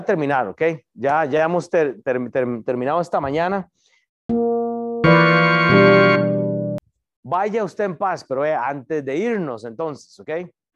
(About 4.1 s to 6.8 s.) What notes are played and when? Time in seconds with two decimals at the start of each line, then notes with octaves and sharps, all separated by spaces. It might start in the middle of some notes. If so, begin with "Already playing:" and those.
4.29 A#3
5.04 E3 F3 B4 D5 C#6
5.69 B2 G3 D4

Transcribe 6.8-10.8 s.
Vaya usted en paz, pero antes de irnos, entonces, ¿ok?